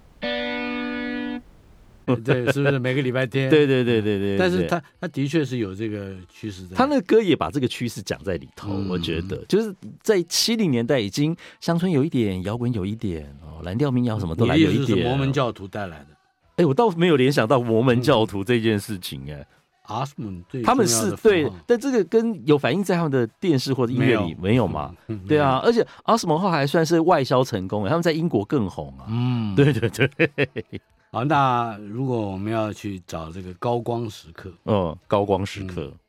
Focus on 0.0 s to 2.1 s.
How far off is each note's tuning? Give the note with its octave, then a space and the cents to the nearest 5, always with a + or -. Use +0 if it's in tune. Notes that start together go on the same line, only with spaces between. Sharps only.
B3 -25 D4 +0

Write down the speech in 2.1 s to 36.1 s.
对，是不是每个礼拜天？对对对对对。但是他他的确是有这个趋势在。他那个歌也把这个趋势讲在里头，我觉得就是在七零年代已经乡村有一点，摇滚有一点哦，蓝调民谣什么都来有一点。摩门教徒带来的。哎，我倒没有联想到摩门教徒这件事情哎。阿斯蒙对他们是对，但这个跟有反映在他们的电视或者音乐里没有吗？对啊，而且阿斯蒙后还算是外销成功，他们在英国更红啊。嗯， 对对对。好，那如果我们要去找这个高光时刻，嗯，高光时刻